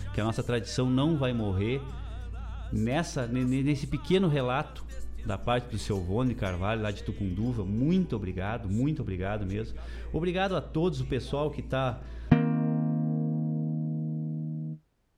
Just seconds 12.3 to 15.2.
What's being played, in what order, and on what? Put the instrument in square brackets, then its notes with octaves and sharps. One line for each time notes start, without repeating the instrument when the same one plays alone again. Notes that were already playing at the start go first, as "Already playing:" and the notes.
[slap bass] D#3 A#3 C4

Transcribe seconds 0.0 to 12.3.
que a nossa tradição não vai morrer nessa nesse pequeno relato da parte do seu Vone Carvalho lá de Tucunduva. Muito obrigado, muito obrigado mesmo. Obrigado a todos o pessoal que está